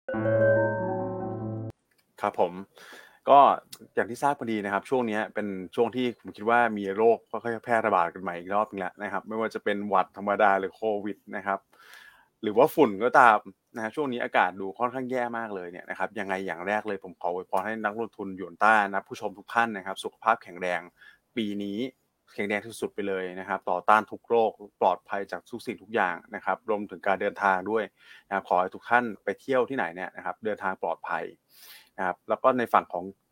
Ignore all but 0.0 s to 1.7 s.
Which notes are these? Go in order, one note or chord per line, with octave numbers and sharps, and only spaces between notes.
C5
A2
C#5
G#3
C#5
A2 E4
F#3
D#4
C#4
C4
A2 C#4
A2